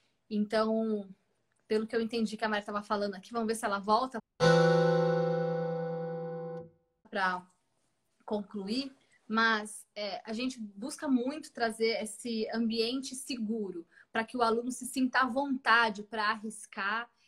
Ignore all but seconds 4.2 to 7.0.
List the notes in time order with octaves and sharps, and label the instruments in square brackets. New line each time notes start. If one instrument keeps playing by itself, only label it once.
[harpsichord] E3 F3 C4 D4 F#4